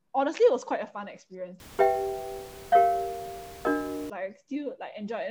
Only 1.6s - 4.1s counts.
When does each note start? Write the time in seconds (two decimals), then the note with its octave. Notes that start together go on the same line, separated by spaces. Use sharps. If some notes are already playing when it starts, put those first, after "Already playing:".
1.79 G4 B4 E5 G5
2.72 G4 A#4 C#5 F5
3.65 D4 F#4 A#4 D#5